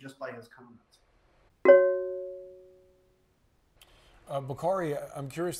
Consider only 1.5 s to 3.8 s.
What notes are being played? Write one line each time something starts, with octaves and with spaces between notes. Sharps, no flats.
F#4 C#5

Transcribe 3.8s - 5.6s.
Uh, Bakari, I'm curious